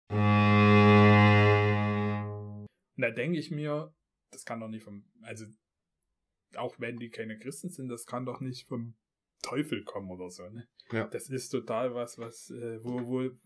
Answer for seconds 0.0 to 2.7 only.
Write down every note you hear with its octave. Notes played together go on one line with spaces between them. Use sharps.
G#2 G#3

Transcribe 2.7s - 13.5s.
Und da denke ich mir, das kann doch nicht vom, also auch wenn die keine Christen sind, das kann doch nicht vom Teufel kommen oder so, ne? Ja. Das ist total was, was, äh, wo, wo,